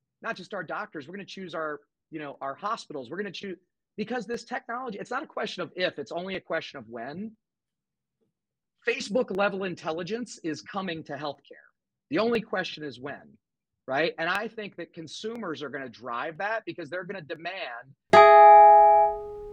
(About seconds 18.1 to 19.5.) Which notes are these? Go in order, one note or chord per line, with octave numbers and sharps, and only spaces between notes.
G#4 E5 G#5